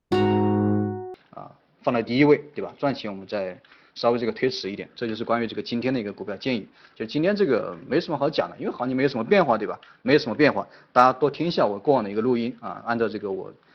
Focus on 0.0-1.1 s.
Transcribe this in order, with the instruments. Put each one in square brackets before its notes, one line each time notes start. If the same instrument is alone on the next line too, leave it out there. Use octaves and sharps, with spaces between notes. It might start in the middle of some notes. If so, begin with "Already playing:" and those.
[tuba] G#2 [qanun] F#4 A#5